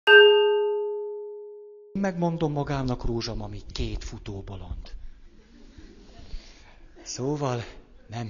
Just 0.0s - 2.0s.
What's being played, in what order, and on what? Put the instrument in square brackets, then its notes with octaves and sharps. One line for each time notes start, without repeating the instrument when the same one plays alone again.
[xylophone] G#4 A5 G6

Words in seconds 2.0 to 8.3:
megmondom magámnak rózsam, ami két futóbolond. Szóval nem